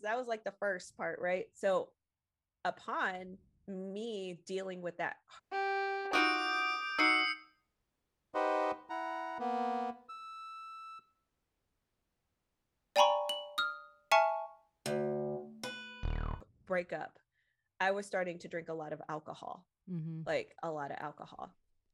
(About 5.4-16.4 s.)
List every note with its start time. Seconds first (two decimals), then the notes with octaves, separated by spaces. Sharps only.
5.52 G4
6.13 D#4 F4 F#4 D6 D#6 G6 D7
6.99 D#4 F#4 E6 C7 C#7
8.35 D#4 G4 B4 C5 D#5 F#5
8.90 E4 F#5 A#5
9.39 A#3 B3
10.09 E6
12.96 D5 G5 G#5 A#5 B5 C#6
13.29 F#7
13.58 D#6 F6
14.11 E5 G#5 A5 C#6 F6 C#7
14.86 D2
15.63 B4
16.03 D#1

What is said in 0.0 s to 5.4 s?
So that was like the first part, right? So upon me dealing with that